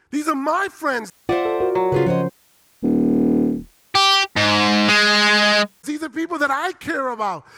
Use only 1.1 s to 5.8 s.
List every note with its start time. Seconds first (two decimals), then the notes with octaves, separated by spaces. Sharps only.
1.29 F4 C5 D5 E5 F#5
1.45 A4
1.60 F#4 A#4
1.75 F#3
1.92 C#3 F4 G#4 B4
2.06 F3 F#4 C5 C#5 D#5
2.83 D#1
3.95 G4
4.37 G#2
4.88 G#3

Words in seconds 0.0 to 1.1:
These are my friends.